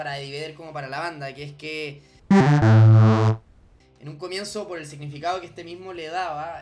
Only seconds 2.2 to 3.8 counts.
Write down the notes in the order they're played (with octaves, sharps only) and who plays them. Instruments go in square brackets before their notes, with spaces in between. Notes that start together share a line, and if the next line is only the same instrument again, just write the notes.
[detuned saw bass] G3
C3
D3
A2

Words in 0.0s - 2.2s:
para Eddie Vedder como para la banda, que es que